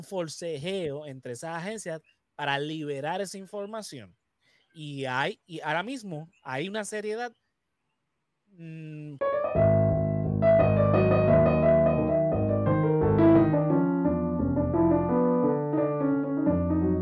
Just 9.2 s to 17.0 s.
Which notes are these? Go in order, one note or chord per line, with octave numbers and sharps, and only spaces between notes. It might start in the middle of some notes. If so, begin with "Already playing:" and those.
C#5
D5
D#5
G#1 E5
G#1
G#1
E5
G#1 D#5
D5
F#3 D#5
D#5
D#2 E5
D#5
F#3 E5
D#5
D#3
E5
G#1 D#5
D5
D#3 C5
A#4
G#1 A4
E4
D#3 D#4
D4
F3 C#4
E2 D4
F1 C#4
D4
F3 E4
D4
B3
D3
D#4
D3 D4
C#4
D3
C#4
D#4
F2 D4
D#4
F#3